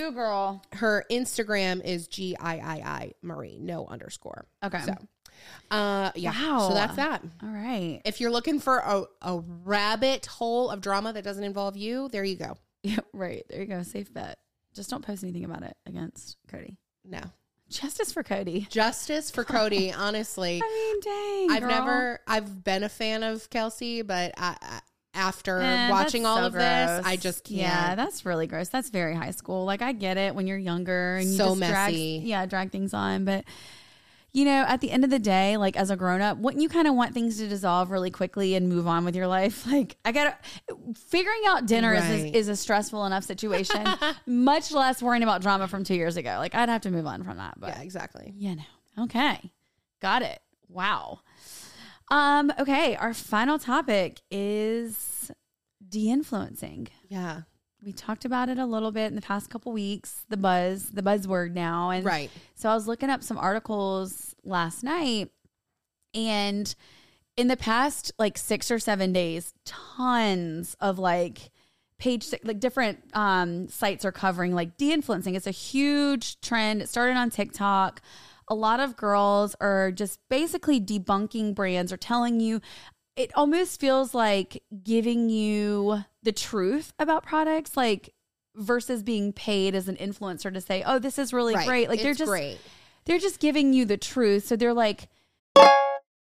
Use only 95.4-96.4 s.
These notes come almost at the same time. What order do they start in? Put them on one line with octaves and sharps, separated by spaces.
C#5 A5 F5 G#5